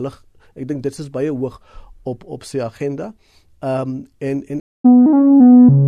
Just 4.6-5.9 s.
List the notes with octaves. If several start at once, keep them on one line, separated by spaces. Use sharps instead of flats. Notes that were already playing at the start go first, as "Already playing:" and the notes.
B3
D#4
C#4
B3
C#3